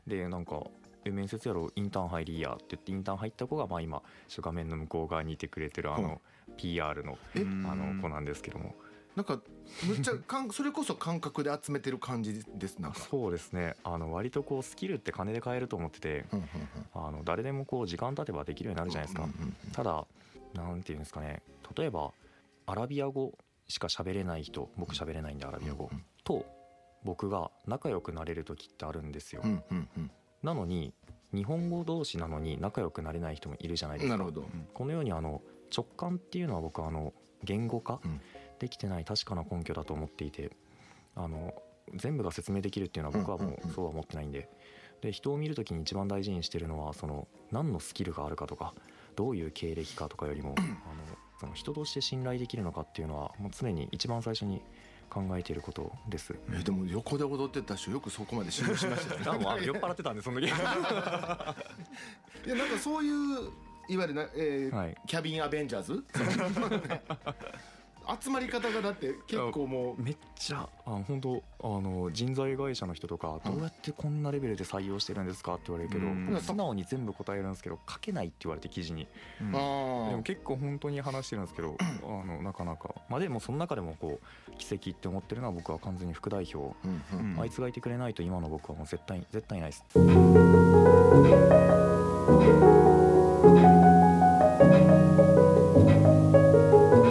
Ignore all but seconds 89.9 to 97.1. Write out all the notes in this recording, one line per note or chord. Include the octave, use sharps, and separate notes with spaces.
F#1 F2 F3 A#4
F#4
A#4
A#4
G#4
B4
A#4
C#2 C#3 F3 B4
C#5
D#5
D#5
D#2 D#3 F#3 B4
A#4
F#4
G#4
F#4
F#4
F2 C#3 F3 G#4
F#5
F#5
G#5
F#5
D#5
F#1 F#2 D#3 F#3 C#5
D#5
C#5
B4
B4
G#1 G#2 D#3 C#5
D#5
C#5
A#4
G#4
A#2 B4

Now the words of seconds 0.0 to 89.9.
でなんか「え面接やろインターン入りや」って言ってインターン入った子がまあ今画面の向こう側にいてくれてるあの PR のえ？あの子なんですけどもなんかむっちゃ かんそれこそ感覚で集めてる感じですなんか。そうですね。あの割とこうスキルって金で買えると思っててうんうんあの誰でもこう時間経てばできるようになるじゃないですか。うんうんただなんていうんですかね。例えばアラビア語しか喋れない人僕喋れないんでアラビア語。うんと僕が仲良くなれる時ってあるんですよ。うんうんうん。なのに日本語同士なのに仲良くなれない人もいるじゃないですか。なるほど。このようにあの直感っていうのは僕はあの言語化うんできてない確かな根拠だと思っていてあの全部が説明できるっていうのは僕はもうそうは思ってないんで。で人を見る時に一番大事にしてるのはその何のスキルがあるかとかどういう経歴かとかよりも あのその人として信頼できるのかっていうのはもう常に一番最初に考えていることです。えでも横で踊ってた人よくそこまで信用しました ね。酔っ払ってたんでその時。いやなんかそういういわゆるな、えーはい。キャビンアベンジャーズ？集まり方がだって結構もうめっちゃあ本当あの人材会社の人とかどうやってこんなレベルで採用してるんですか？って言われるけど、うん。素直に全部答えるんですけど書けないって言われて記事に。うん。あでーも結構本当に話してるんですけど あのなかなか。まあでもその中でもこう奇跡って思ってるのは僕は完全に副代表。うんうん。うん。あいつがいてくれないと今の僕はもう絶対絶対いないです。